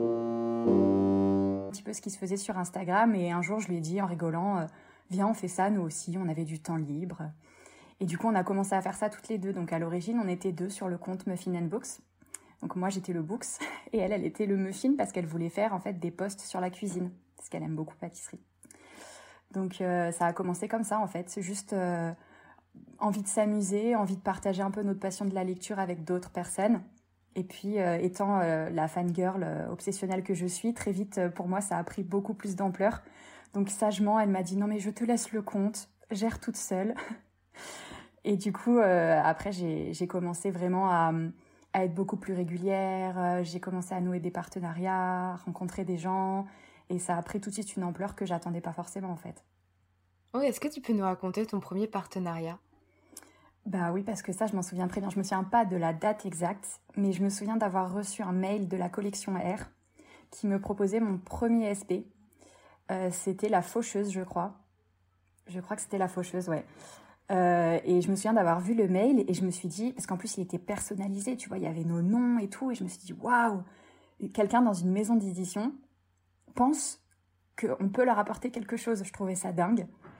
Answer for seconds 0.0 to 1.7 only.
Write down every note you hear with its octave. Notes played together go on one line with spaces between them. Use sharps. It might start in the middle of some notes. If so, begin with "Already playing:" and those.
Already playing: A#2
G2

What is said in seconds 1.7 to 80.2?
petit peu ce qui se faisait sur Instagram. Et un jour, je lui ai dit en rigolant, euh, viens, on fait ça, nous aussi, on avait du temps libre. Et du coup, on a commencé à faire ça toutes les deux. Donc à l'origine, on était deux sur le compte Muffin and Books. Donc moi j'étais le books et elle elle était le muffin parce qu'elle voulait faire en fait des posts sur la cuisine parce qu'elle aime beaucoup pâtisserie. Donc euh, ça a commencé comme ça en fait, c'est juste euh, envie de s'amuser, envie de partager un peu notre passion de la lecture avec d'autres personnes. Et puis euh, étant la fangirl obsessionnelle que je suis, très vite pour moi ça a pris beaucoup plus d'ampleur. Donc sagement elle m'a dit non mais je te laisse le compte, gère toute seule. Et du coup, euh, après, j'ai commencé vraiment à, à, être beaucoup plus régulière. Euh, j'ai commencé à nouer des partenariats, rencontrer des gens. Et ça a pris tout de suite une ampleur que j'attendais pas forcément, en fait. Oui, est-ce que tu peux nous raconter ton premier partenariat? Bah oui, parce que ça, je m'en souviens très bien. Je me souviens pas de la date exacte, mais je me souviens d'avoir reçu un mail de la collection R qui me proposait mon premier SP. Euh, c'était La Faucheuse, je crois. Je crois que c'était La Faucheuse, ouais. Euh, et je me souviens d'avoir vu le mail et je me suis dit, parce qu'en plus il était personnalisé, tu vois, il y avait nos noms et tout, et je me suis dit, waouh, quelqu'un dans une maison d'édition pense qu'on peut leur apporter quelque chose. Je trouvais ça dingue,